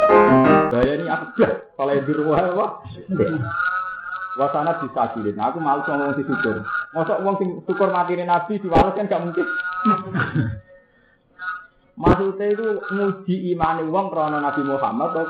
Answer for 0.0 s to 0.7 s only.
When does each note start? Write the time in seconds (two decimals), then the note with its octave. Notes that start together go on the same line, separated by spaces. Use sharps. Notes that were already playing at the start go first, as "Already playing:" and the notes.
Already playing: D#5
0.09 F3 G#3
0.27 C3
0.44 D#3 G3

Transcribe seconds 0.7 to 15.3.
bahaya nih aku dah. Fala yadir wah wah. Wasana disakilin. Aku malu sama wong syukur. Masa wong sing syukur mati nabi diwales kan gak mungkin. Maksudnya itu muji imani wong krono Nabi Muhammad atau